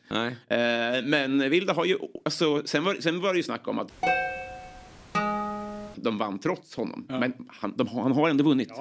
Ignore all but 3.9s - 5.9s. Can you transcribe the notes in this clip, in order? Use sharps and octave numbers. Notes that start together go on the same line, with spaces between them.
C5 F#5
G#3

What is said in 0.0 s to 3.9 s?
Nej. Eh, men Vilda har ju, alltså, sen, var, sen var det ju snack om att